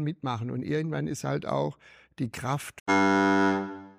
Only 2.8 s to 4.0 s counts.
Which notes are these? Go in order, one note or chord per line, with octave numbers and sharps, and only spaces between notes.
G2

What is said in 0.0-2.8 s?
mitmachen. Und irgendwann ist halt auch die Kraft